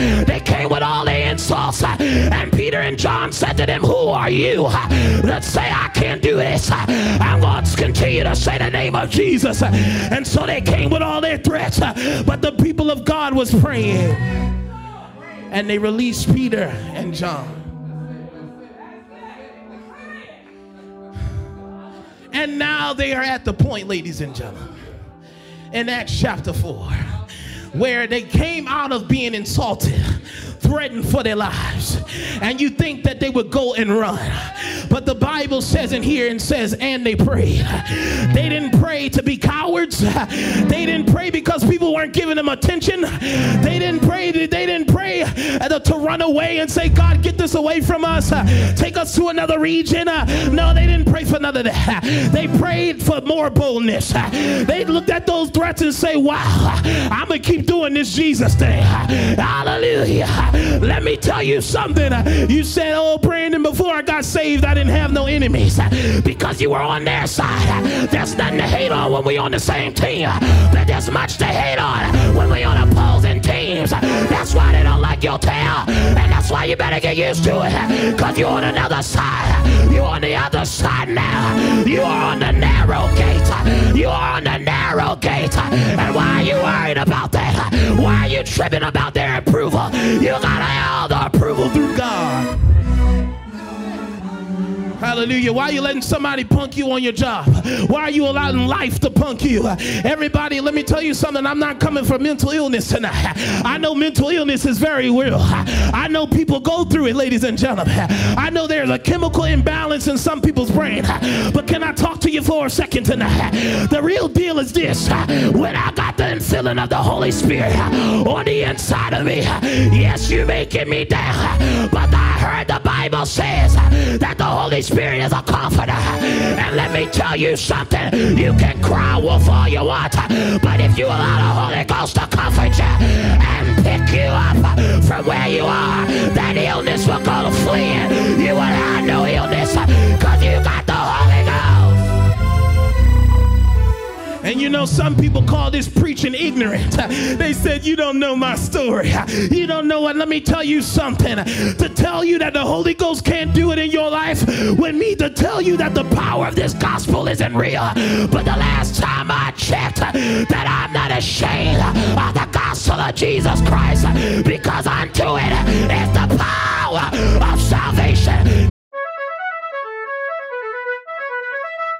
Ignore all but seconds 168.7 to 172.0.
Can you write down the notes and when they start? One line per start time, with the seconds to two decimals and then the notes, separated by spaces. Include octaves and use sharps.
168.94 C#5
169.05 E5
169.16 C#5
169.28 E5
169.38 F#5
169.50 E5
169.61 E5
169.72 C#5
169.84 A4
170.05 C#5
170.28 E5
170.39 C#5
170.50 B4
170.62 A4
170.73 B4
170.84 B4
171.07 E5
171.18 C#5
171.29 B4
171.41 B4
171.52 C#5
171.63 E5
171.78 E5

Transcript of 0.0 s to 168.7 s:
They came with all the insults. And Peter and John said to them, Who are you? Let's say I can't do this. I'm going to continue to say the name of Jesus. And so they came with all their threats. But the people of God was praying. And they released Peter and John. And now they are at the point, ladies and gentlemen, in Acts chapter 4, where they came out of being insulted threatened for their lives. And you think that they would go and run. But the Bible says in here and says, and they prayed. They didn't pray to be cowards. They didn't pray because people weren't giving them attention. They didn't pray, they didn't pray to run away and say, God, get this away from us. Take us to another region. No, they didn't pray for none of that. They prayed for more boldness. They looked at those threats and say, wow, I'm going to keep doing this Jesus thing. Hallelujah. Let me tell you something. You said, Oh, Brandon, before I got saved, I didn't have no enemies because you were on their side. There's nothing to hate on when we're on the same team, but there's much to hate on when we're on opposing teams. That's why they don't like your tail, and that's why you better get used to it because you're on another side. You're on the other side now. You are on the narrow gate. You are on the narrow gate. And why are you worried about that? You tripping about their approval? You gotta have the approval through God. Hallelujah. Why are you letting somebody punk you on your job? Why are you allowing life to punk you? Everybody, let me tell you something. I'm not coming for mental illness tonight. I know mental illness is very real. I know people go through it, ladies and gentlemen. I know there's a chemical imbalance in some people's brain. But can I talk to you for a second tonight? The real deal is this. When I got the infilling of the Holy Spirit on the inside of me, yes, you're making me down. But I heard the Bible says that the Holy Spirit is a comforter. And let me tell you something. You can cry wolf all you want, but if you allow the Holy Ghost to comfort you and pick you up from where you are, that illness will go fleeing. You will have no illness you know, some people call this preaching ignorant. They said, You don't know my story. You don't know what. Let me tell you something. To tell you that the Holy Ghost can't do it in your life would mean to tell you that the power of this gospel isn't real. But the last time I checked, that I'm not ashamed of the gospel of Jesus Christ because unto it is the power of salvation.